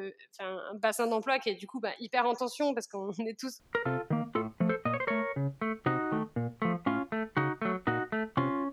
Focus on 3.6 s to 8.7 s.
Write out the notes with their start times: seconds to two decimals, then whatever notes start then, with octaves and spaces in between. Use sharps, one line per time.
3.75 A#4
3.85 C3 F4 A4
4.10 D#3 A#3
4.35 A2 F4 A4
4.60 F3 A3
4.69 A4 C5
4.85 A#2 D#5
4.94 C#5
5.00 C5
5.07 A3 A#4 C#5
5.36 C#3
5.61 A3
5.86 C3 D#4 F#4
6.12 D#3 A3
6.36 A#2
6.62 F3 A3
6.86 A2 C#4 F4
7.12 A3
7.37 C#3 D#4 F#4
7.62 F#3 A3
7.87 A#2 D#4 F#4
8.12 A3
8.37 C3 C#4 F4